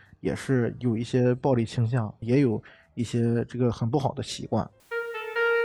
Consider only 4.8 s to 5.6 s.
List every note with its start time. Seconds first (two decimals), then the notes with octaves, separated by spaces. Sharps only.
4.91 A#4
5.14 A4
5.36 A#4